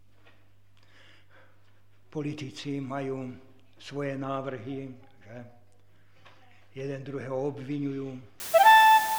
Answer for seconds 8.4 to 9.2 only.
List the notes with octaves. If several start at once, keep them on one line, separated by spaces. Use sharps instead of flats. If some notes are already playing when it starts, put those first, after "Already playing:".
E5
G5
A5